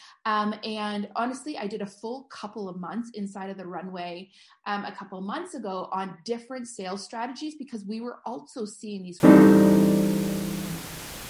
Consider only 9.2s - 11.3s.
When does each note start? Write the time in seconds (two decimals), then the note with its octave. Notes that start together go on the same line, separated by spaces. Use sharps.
9.23 E3 G3 C4 D4 D#4 A4